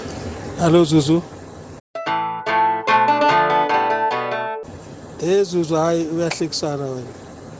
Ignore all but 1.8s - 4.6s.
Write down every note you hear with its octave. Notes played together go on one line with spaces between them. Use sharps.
E5
A2 E3
A2 F3 A3
B2 A3 C5
D4
D4
D3 F3 A3 C4
B3
A2 G3 B3
A3
B2 G3 B3
A3